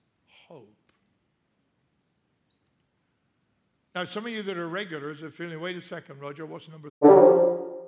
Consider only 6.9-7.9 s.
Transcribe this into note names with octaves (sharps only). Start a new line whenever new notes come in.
D3
G3
F#3
F3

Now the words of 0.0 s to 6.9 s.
hope. Now, some of you that are regulars are feeling, wait a second, Roger, what's number